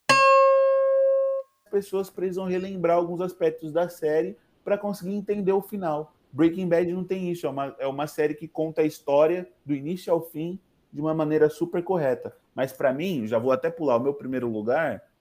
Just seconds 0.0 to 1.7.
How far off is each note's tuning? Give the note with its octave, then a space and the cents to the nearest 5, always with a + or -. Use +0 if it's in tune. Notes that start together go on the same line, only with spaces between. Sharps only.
C#5 -45